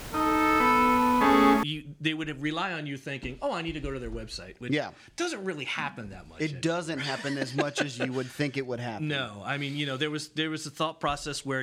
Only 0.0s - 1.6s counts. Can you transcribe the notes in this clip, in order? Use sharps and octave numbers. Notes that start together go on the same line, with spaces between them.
D#4 A4
B3
A3 C#4 G#4